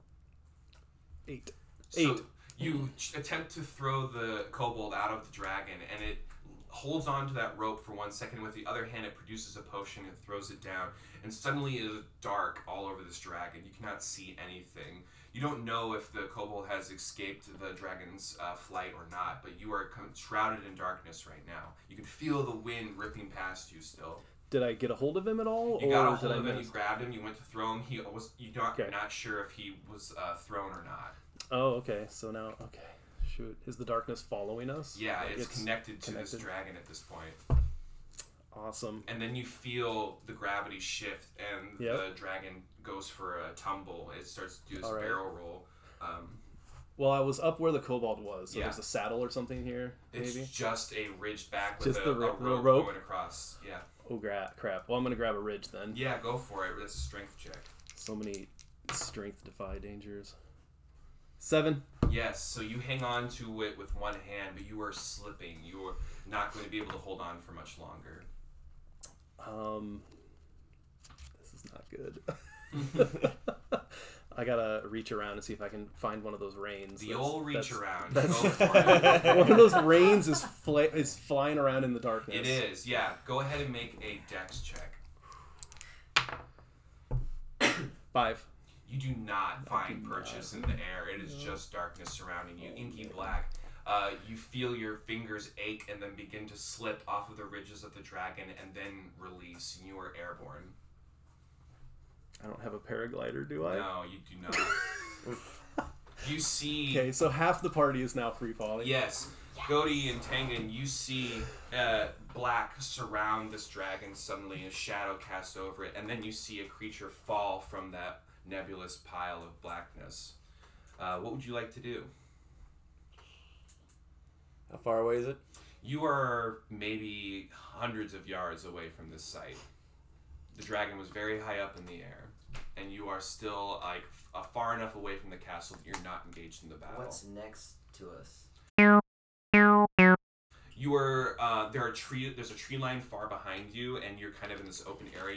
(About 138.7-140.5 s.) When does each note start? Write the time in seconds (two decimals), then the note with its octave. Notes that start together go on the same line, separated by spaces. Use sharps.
138.78 G#3
139.54 G#3
139.99 F#3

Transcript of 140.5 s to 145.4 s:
You are uh, there are tree. There's a tree line far behind you, and you're kind of in this open area.